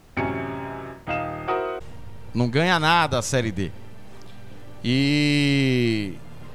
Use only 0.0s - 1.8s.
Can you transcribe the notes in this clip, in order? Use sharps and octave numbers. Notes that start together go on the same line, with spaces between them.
A1 F#2 C3 C#4 C#7
D#1 D#4 F5 E7
E4 F#4 A#4 C5 F#5 D#6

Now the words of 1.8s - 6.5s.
Não ganha nada a Série D. E